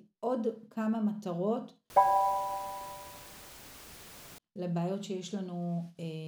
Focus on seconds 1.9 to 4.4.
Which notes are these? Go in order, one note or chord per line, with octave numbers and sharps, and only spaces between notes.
D5 G5 B5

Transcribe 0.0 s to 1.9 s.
עוד כמה מטרות